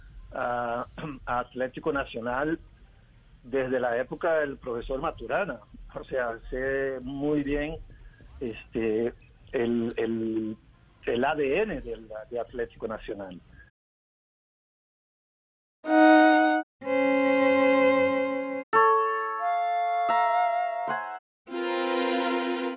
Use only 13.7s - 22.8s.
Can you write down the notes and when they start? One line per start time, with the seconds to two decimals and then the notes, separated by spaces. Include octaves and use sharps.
15.88 D#4 F#5
16.85 C#4 C5
18.73 A4 C#5
19.40 F5
20.09 E5 A#5
20.87 C5 F#5 G#5
21.51 C4 F4 A#4 B4